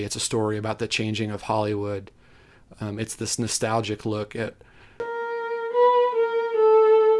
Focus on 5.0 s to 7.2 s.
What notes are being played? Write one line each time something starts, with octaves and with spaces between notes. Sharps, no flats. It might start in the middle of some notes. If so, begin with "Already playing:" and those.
Already playing: A#4
B4
A#4
A4